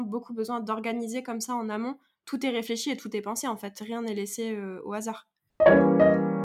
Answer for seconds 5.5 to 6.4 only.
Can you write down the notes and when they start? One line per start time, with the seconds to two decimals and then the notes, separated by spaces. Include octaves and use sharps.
5.60 D#5
5.66 E3 G3 A#3 C#4 C#5
6.00 D#5